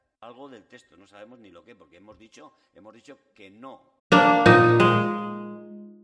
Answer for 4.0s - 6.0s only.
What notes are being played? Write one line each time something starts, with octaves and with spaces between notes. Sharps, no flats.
A#3 D4
A#2 D#4
G#3